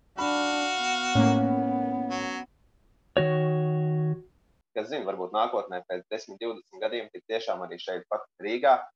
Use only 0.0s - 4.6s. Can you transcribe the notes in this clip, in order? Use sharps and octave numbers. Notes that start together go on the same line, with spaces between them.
D4 F#4 F5 B5
B3
A2 A#3 C#4
F#3
D#3 F#4 C#5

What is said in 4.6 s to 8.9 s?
kas zina, varbūt nākotnē, pēc 10, 20 gadiem, tik tiešām arī šeit, pat Rīgā,